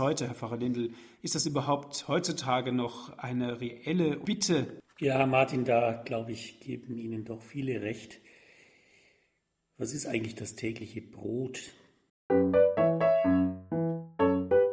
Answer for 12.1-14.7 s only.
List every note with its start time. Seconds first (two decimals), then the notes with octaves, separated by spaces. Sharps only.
12.30 F#2 G4 B4
12.54 B4 D5
12.77 E3 C#5 E5
13.00 C#5 E5
13.24 F#2
13.72 E3
14.19 F#2 A4 C#5
14.51 G4 B4